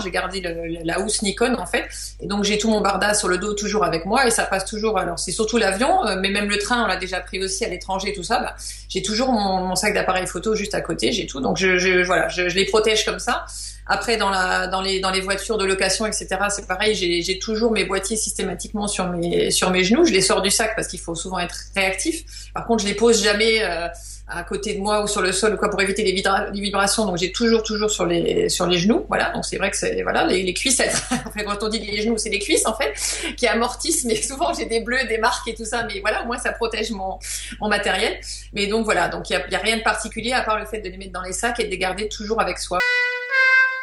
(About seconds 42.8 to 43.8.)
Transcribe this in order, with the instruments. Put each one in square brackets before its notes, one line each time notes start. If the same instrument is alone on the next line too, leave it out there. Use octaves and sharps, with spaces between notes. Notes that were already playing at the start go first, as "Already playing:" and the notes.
Already playing: [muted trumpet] B4
C5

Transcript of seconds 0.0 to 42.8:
J'ai gardé le, la housse Nikon, en fait. Et donc, j'ai tout mon barda sur le dos toujours avec moi et ça passe toujours. Alors c'est surtout l'avion, euh, mais même le train, on l'a déjà pris aussi à l'étranger, tout ça. Bah, j'ai toujours mon, sac d'appareil photo juste à côté, j'ai tout. Donc je, je voilà, je, les protège comme ça. Après dans la dans les dans les voitures de location, etc. C'est pareil, j'ai toujours mes boîtiers systématiquement sur mes sur mes genoux. Je les sors du sac parce qu'il faut souvent être réactif. Par contre, je les pose jamais. Euh, à côté de moi ou sur le sol ou quoi pour éviter les, vibrations. Donc j'ai toujours toujours sur les sur les genoux. Voilà. Donc c'est vrai que c'est voilà les, les cuisses. fait, quand on dit les genoux, c'est les cuisses en fait qui amortissent. Mais souvent j'ai des bleus, des marques et tout ça. Mais voilà, au moins ça protège mon mon matériel. Mais donc voilà. Donc il y a, y a, rien de particulier à part le fait de les mettre dans les sacs et de les garder toujours avec soi.